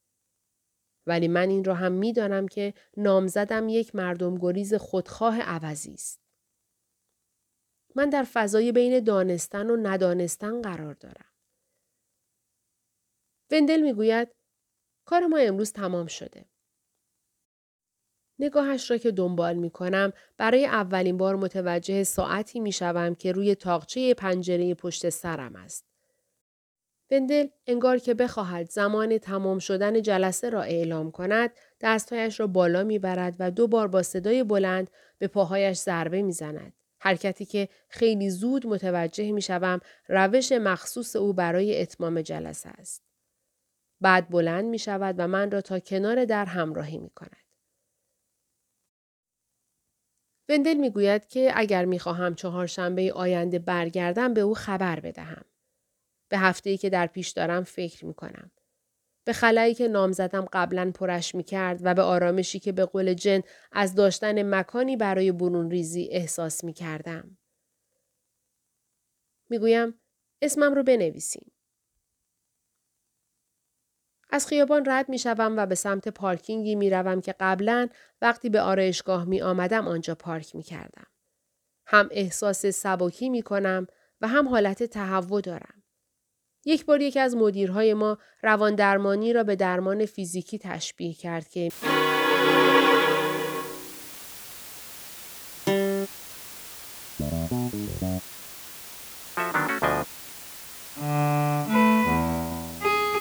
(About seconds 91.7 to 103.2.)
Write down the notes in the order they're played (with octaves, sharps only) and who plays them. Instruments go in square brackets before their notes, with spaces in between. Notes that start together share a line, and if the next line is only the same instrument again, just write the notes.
[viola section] D#3 F#3 C#4 B4
[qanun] G3
[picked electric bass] D2
E2
B2
G#2
E1
F#2
[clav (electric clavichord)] F3 F#4 A4 E5
D3 D#3 F#3 B3 D4
A3 C#4 F#4
D2 B2 F3 D4 D#5 G#5
[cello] D3
A3 B4
E2
G#4